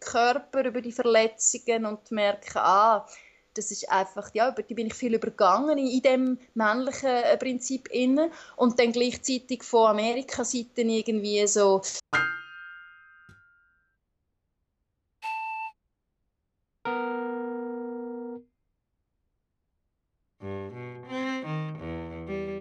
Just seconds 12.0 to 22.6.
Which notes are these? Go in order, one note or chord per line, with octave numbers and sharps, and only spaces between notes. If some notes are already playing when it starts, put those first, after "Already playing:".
D#6 F6 G6 C7
A5
B3 A#4
G2
B2
C4
D#3
E2
G3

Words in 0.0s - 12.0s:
Körper über die Verletzungen und merken, ah, das ist einfach, ja, über die bin ich viel übergangen in, in dem männlichen äh, Prinzip inne. Und dann gleichzeitig von Amerika-Seite irgendwie so,